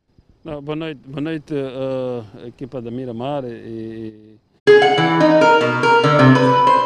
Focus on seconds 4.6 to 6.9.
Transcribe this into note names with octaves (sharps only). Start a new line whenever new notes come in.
G#4
F#5
E3
D#4
A#4
B2
A#4
D3
C3
B4
C5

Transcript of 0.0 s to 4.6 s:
Não, boa noite, boa noite uh, equipa da Miramar e,